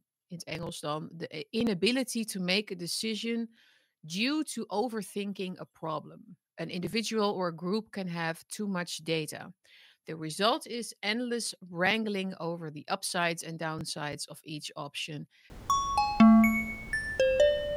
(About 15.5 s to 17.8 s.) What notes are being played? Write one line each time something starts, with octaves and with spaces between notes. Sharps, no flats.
C#6
G#5
A3
C#7
A6
C5
D5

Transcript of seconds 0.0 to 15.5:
in het Engels dan the inability to make a decision due to overthinking a problem. An individual or a group can have too much data. The result is endless wrangling over the upsides and downsides of each option